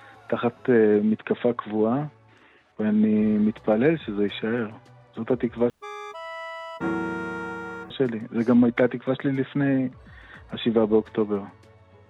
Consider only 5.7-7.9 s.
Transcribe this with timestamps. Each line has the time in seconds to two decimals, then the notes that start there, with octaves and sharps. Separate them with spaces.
5.82 G#4 D6
6.14 E5 B5
6.80 E2 A2 F#3 A#4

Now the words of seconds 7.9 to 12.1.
שלי. זו גם הייתה התקווה שלי לפני השבעה באוקטובר.